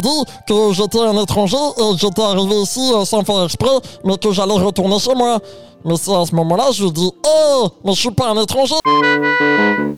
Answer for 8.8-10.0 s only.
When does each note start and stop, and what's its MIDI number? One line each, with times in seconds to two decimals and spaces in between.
8.86 9.29 50
8.86 8.98 84
9.02 9.14 71
9.21 9.87 71
9.40 9.56 50
9.57 9.71 44
9.77 9.90 38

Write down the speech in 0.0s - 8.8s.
dit que j'étais un étranger et que j'étais arrivé ici euh, sans faire exprès, mais que j'allais retourner chez moi. Mais c'est à ce moment-là, je lui dit Oh, mais je suis pas un étranger